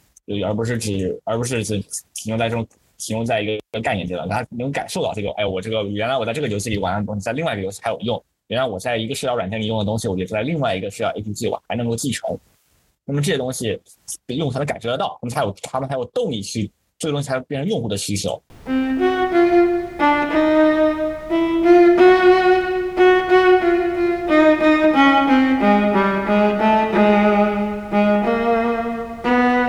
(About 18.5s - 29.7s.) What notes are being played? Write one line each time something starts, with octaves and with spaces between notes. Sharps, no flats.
C4
F#4
F4
D4
D#4
E4
F4
F#4
F#4
F#4
F4
F4
D#4
D#4
C#4
C4
G#3
G3
G#3
A3
G#3
G#3
A#3
B3